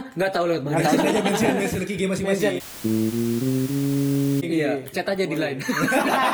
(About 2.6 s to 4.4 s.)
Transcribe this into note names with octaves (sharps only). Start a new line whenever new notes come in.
A2
A#2
C3
C#3